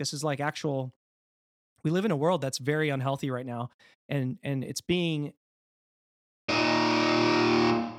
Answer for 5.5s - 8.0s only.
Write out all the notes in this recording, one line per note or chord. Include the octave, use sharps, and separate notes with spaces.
A#2 D#4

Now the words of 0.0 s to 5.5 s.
This is like actual. We live in a world that's very unhealthy right now, and and it's being